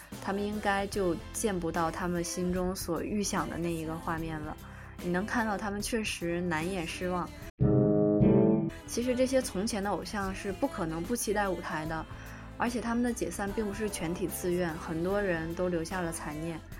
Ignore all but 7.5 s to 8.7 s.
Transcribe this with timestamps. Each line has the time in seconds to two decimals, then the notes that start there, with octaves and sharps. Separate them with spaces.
7.61 G#2 C3 D#3 G3
8.20 A2 C3 D#3 G3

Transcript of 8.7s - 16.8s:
其实这些从前的偶像是不可能不期待舞台的，而且他们的解散并不是全体自愿，很多人都留下了残念。